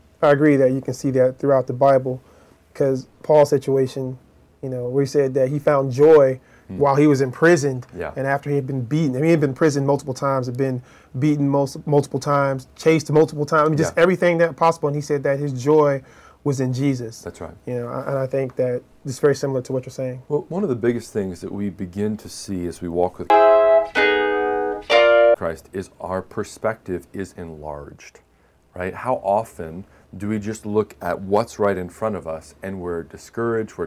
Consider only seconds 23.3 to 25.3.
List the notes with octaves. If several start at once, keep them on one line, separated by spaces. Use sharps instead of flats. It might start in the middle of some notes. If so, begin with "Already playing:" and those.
Already playing: E4 G#4 C5 E5
B3 D#4 G#4
F4 A#4 D5